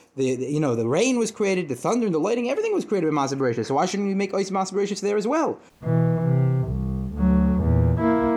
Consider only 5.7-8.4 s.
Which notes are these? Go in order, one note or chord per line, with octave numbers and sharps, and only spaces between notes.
B2 E3
C3
C2
D2 F#3
E2 A#2
A#3 E4